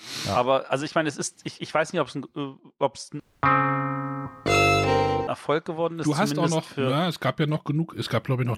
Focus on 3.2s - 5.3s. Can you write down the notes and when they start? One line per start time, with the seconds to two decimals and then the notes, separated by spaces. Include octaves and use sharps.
3.43 C#3 C4
4.46 G1 F5 E6
4.85 C4 A#4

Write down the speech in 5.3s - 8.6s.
Erfolg geworden ist. Du hast auch noch, ja, es gab ja noch genug, es gab glaube ich noch